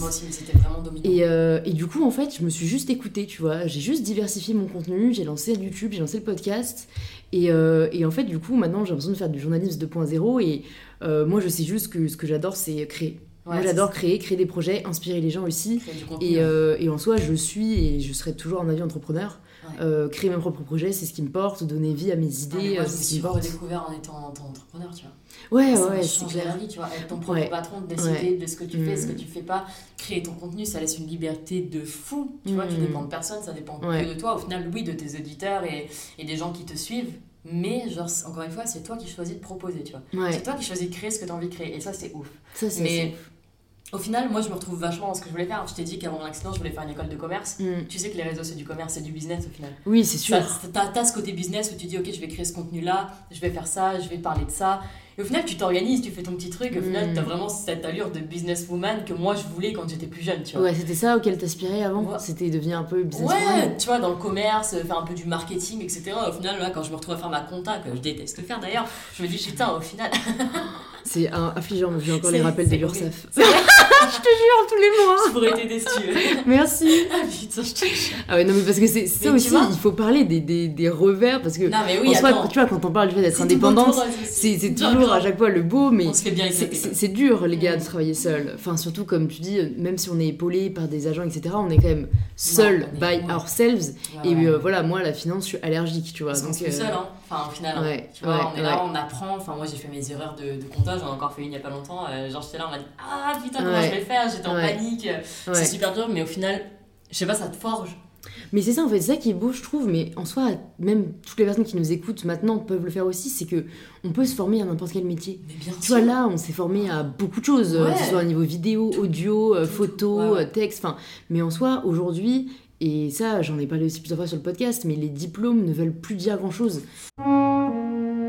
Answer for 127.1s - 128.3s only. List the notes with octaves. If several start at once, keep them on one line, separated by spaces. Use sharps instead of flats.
C#4
A#3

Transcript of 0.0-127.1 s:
Moi aussi, c'était vraiment dominant. Et, euh, et, du coup, en fait, je me suis juste écoutée, tu vois. J'ai juste diversifié mon contenu, j'ai lancé YouTube, j'ai lancé le podcast. Et, euh, et, en fait, du coup, maintenant, j'ai l'impression de faire du journalisme 2.0. Et moi, je sais juste que ce que j'adore, c'est créer. Moi, j'adore créer, créer des projets, inspirer les gens aussi. et, et, en soi, je suis et je serai toujours un avis entrepreneur. Euh, créer mes propres projets, c'est ce qui me porte, donner vie à mes idées, euh, c'est ce qui me porte. redécouvert en étant, entrepreneur, tu vois. Ouais, ouais, c'est clair. Vie, tu vois, être ton propre patron, de décider de ce que tu fais, ce que mm. tu fais pas, créer ton contenu, ça laisse une liberté de fou. Tu vois, tu dépends de personne, ça dépend que de toi. Au final, oui, de tes auditeurs et, et des gens qui te suivent. Mais, genre, encore une fois, c'est toi qui choisis de proposer, tu vois. C'est toi qui choisis de créer ce que tu as envie de créer. Et ça, c'est ouf. Ça, mais au final, moi, je me retrouve vachement dans ce que je voulais faire. Je t'ai dit qu'avant mon accident, je voulais faire une école de commerce. Mm. Tu sais que les réseaux, c'est du commerce, c'est du business au final. Oui, c'est sûr. T'as as ce côté business où tu dis, ok, je vais créer ce contenu-là, je vais faire ça, je vais parler de ça. Et au final, tu t'organises, tu fais ton petit truc. Au final, mm. t'as vraiment cette allure de businesswoman que moi, je voulais quand j'étais plus jeune, tu vois. Ouais, c'était ça auquel t'aspirais avant C'était devenir un peu businesswoman Ouais, tu vois, dans le commerce, faire un peu du marketing, etc. Au final, là, quand je me retrouve à faire ma compta, que je déteste faire d'ailleurs, je me dis, putain, au final. c'est affligeant, j'ai encore les rappels de l'URSSAF. je te jure, tous les mois. Je pourrais t'aider si tu veux. Merci. Ah putain, je te jure. Ah ouais, non, mais parce que c'est ça aussi, il faut parler des, des, des, revers, parce que. Non, mais oui, en tu vois, quand on parle du fait d'être indépendante, c'est toujours à chaque fois le beau, mais. C'est dur, les gars, de travailler seul. Enfin, surtout, comme tu dis, même si on est épaulé par des agents, etc., on est quand même seul by ourselves. Et euh, voilà, moi, la finance, je suis allergique, tu vois. Donc, on euh, seul, hein. Enfin, au final, hein. tu vois, on est là, on apprend. Enfin, moi, j'ai fait mes erreurs de, de comptage, j'en ai encore fait une il y a pas longtemps. Euh, genre, j'étais là, on m'a dit, ah putain, comment je vais faire J'étais en panique. C'est super dur, mais au final, je sais pas, ça te forge. Mais c'est ça en fait, c'est ça qui est beau je trouve, mais en soi, même toutes les personnes qui nous écoutent maintenant peuvent le faire aussi, c'est que on peut se former à n'importe quel métier. Mais bien tu vois là, on s'est formé à beaucoup de choses, euh, que ce soit au niveau vidéo, audio, euh, photo, euh, texte, enfin, mais en soi, aujourd'hui, et ça j'en ai parlé aussi plusieurs fois sur le podcast, mais les diplômes ne veulent plus dire grand chose.